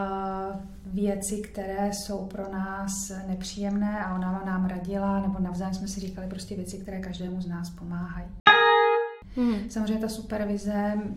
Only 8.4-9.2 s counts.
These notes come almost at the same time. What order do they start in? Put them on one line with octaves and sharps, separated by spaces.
G#4 G#5 A#4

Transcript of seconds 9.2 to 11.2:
Mhm. Samozřejmě ta supervize